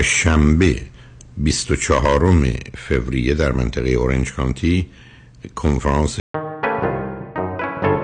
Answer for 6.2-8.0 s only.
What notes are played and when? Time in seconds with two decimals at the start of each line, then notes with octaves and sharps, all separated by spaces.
6.34 D#3
6.63 A3 A#3 C#4 G4 B4 G#5
6.82 C2 D#3 F4
7.36 F#2 D#4
7.59 C#4 E4 B4
7.82 G1 F2 C#3 F4 A4 C#5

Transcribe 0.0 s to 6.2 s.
شنبه 24 فوریه در منطقه اورنج کانتی کنفرانس